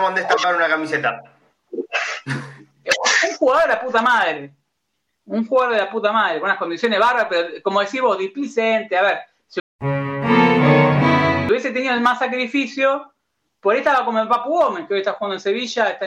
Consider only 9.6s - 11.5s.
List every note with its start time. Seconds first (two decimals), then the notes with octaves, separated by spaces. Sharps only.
9.83 C#3
10.24 F3 A#3 B3 A4
10.60 D3 D#3 C#5
10.95 F#2 C#3 B3 E4